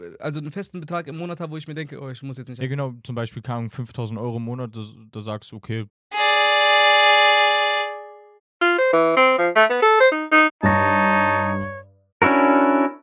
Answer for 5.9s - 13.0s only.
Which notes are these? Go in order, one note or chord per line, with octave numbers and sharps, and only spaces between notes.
G#4 D5
F4
C5
E3
C4
F3
A3
B3
A4
C5
D#4
D#4
G2 D#4 C#5 A5 A#6
C#4 D4 E4 F#4 A#4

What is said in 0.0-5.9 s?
also einen festen Betrag im Monat habe, wo ich mir denke, oh, ich muss jetzt nicht. Ja, genau, zum Beispiel, keine Ahnung, 5000 Euro im Monat, da, da sagst du, okay,